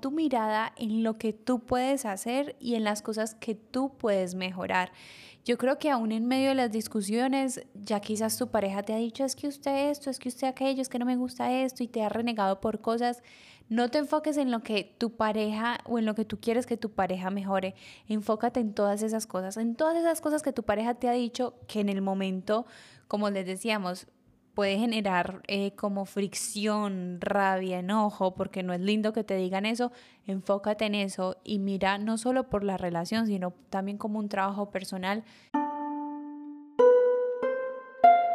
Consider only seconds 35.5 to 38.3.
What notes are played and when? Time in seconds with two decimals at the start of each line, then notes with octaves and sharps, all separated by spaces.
35.54 D4
36.79 B4
37.43 C5
38.04 F5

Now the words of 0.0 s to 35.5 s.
tu mirada en lo que tú puedes hacer y en las cosas que tú puedes mejorar. Yo creo que aún en medio de las discusiones, ya quizás tu pareja te ha dicho, es que usted esto, es que usted aquello, es que no me gusta esto y te ha renegado por cosas. No te enfoques en lo que tu pareja o en lo que tú quieres que tu pareja mejore. Enfócate en todas esas cosas, en todas esas cosas que tu pareja te ha dicho que en el momento, como les decíamos, puede generar eh, como fricción, rabia, enojo, porque no es lindo que te digan eso, enfócate en eso y mira no solo por la relación, sino también como un trabajo personal,